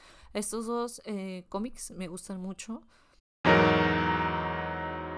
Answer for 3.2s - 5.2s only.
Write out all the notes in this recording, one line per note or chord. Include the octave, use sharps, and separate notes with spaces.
E2 G#2 F#3 D#4 F#4 A#4